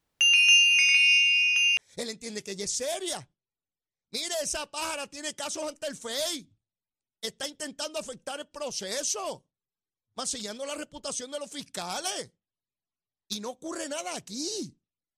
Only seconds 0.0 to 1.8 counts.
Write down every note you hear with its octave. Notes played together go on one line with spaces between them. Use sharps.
F7
D#7
F7
C#7
C#7
D#7
F7